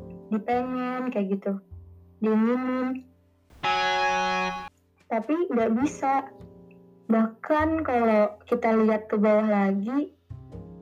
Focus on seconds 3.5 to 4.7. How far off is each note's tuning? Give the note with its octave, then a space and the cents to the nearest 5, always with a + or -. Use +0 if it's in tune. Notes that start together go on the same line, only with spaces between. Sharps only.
F#3 +0 G#5 +0